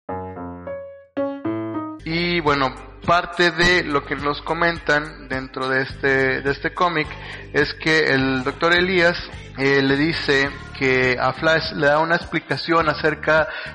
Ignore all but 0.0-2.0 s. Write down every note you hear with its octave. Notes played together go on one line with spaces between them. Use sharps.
F#2
F2
C#5
C#4
A2
D#4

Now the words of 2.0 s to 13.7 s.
Y bueno, parte de lo que nos comentan dentro de este, de este cómic es que el doctor Elías eh, le dice que a Flash le da una explicación acerca